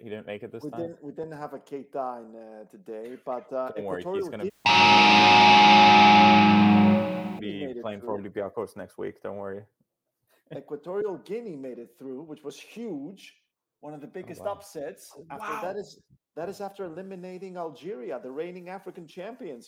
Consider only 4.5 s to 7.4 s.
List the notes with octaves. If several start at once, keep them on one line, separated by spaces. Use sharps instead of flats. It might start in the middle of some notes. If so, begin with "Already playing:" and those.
G#2 F#3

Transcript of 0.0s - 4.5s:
He didn't make it this We time. didn't. We didn't have a Keita in uh, today, but uh, Don't worry, he's going to